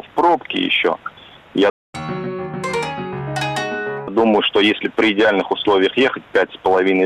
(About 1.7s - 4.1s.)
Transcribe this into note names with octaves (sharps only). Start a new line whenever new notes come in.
D#2 C#5
F#3
F#3
D#2
F#3
C5
D#2
A#4
C#4 G#4
F#3
C#2
D#4
F#4
D#4 G#4
G#3 F#4
G#3
C#3